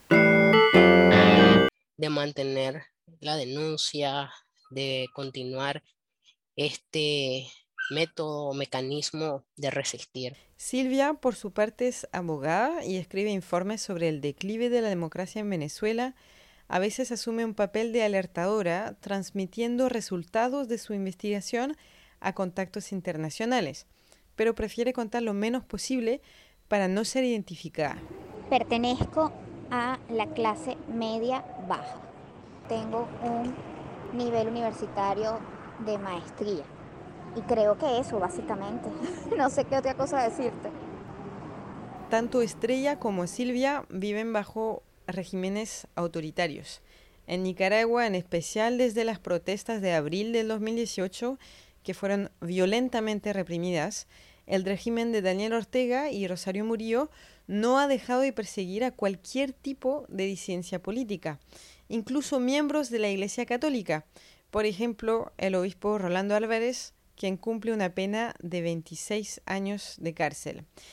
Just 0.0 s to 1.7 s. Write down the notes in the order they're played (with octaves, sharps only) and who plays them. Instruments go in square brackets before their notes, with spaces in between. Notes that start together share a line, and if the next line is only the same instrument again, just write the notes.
[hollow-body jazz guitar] A2 E3 [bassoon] G3 [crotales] F#6 C7 C#7
[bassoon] A4 [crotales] D6 B6 F#7
[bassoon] F2 [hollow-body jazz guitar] F#3 F4 G4 [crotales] C7
[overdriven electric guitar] G#2
[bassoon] C2 [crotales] D6 G6 F#7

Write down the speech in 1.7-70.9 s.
de mantener la denuncia, de continuar este método o mecanismo de resistir. Silvia, por su parte, es abogada y escribe informes sobre el declive de la democracia en Venezuela. A veces asume un papel de alertadora, transmitiendo resultados de su investigación a contactos internacionales. pero prefiere contar lo menos posible para no ser identificada. Pertenezco a la clase media baja. Tengo un nivel universitario de maestría. Y creo que eso, básicamente. no sé qué otra cosa decirte. Tanto Estrella como Silvia viven bajo regímenes autoritarios. En Nicaragua, en especial desde las protestas de abril del 2018, que fueron violentamente reprimidas, el régimen de Daniel Ortega y Rosario Murillo no ha dejado de perseguir a cualquier tipo de disidencia política, incluso miembros de la Iglesia Católica. Por ejemplo, el obispo Rolando Álvarez, quien cumple una pena de 26 años de cárcel.